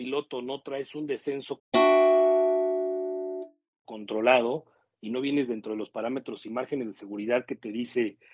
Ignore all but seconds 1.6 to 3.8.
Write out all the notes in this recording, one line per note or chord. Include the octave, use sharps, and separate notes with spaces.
D4 F#4 E5 G5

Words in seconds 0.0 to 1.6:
piloto no traes un descenso